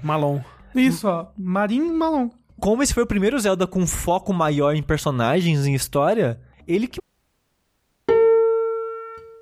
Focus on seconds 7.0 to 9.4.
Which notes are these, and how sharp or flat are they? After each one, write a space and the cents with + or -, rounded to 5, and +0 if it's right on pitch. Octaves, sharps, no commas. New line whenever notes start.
A4 +45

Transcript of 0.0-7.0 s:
Malon. Isso, ó. Marin Malon. Como esse foi o primeiro Zelda com foco maior em personagens, em história, ele que